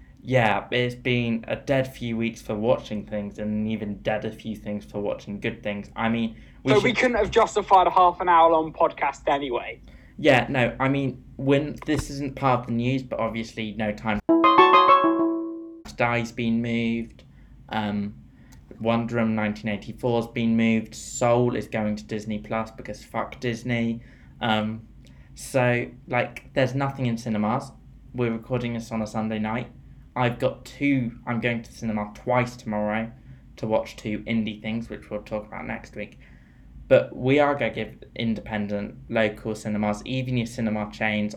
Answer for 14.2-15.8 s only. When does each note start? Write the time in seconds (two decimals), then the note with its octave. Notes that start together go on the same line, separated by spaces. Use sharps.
14.29 E4
14.44 C#5 C6 D#6
14.58 F#4 A5 C#6
14.73 C#5 C6 D#6
14.88 C#5 C#6 E6
15.04 E4
15.19 E4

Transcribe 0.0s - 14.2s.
Yeah, it's been a dead few weeks for watching things, and even dead a few things for watching good things. I mean, we so should, we couldn't have justified a half an hour long podcast anyway. yeah, no, I mean, when this isn't part of the news, but obviously, No Time